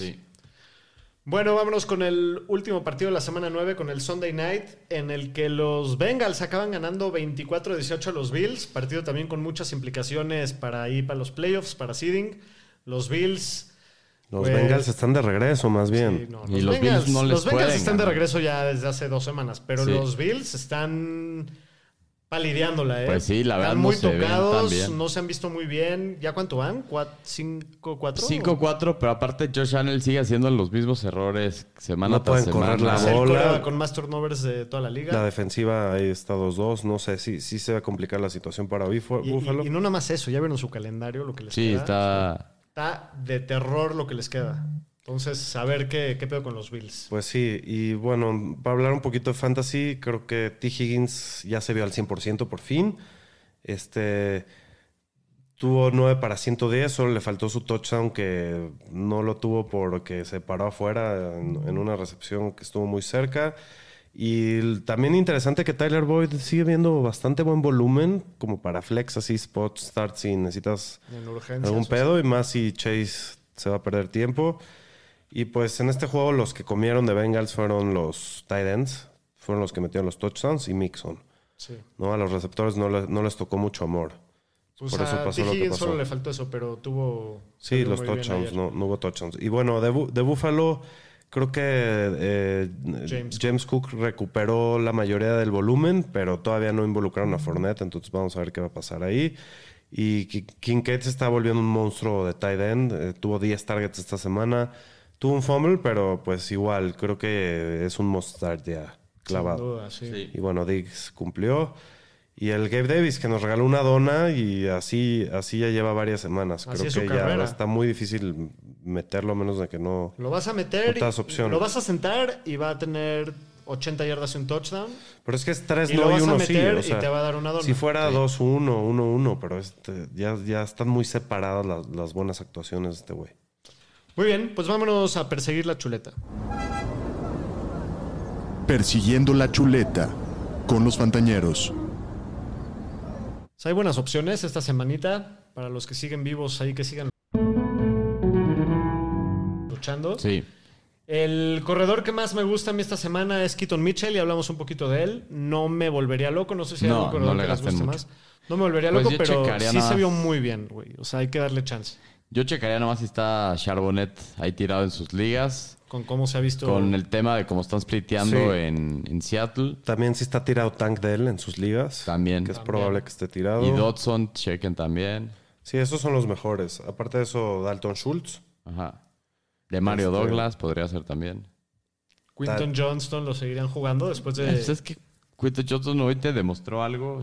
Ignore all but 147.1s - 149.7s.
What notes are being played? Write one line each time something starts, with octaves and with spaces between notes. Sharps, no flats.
B1 A2 A3
B3
B1 A2 A3
B1 A2 F#3
F#3
D#3
D#3
B1 A2 E3
G1 F#2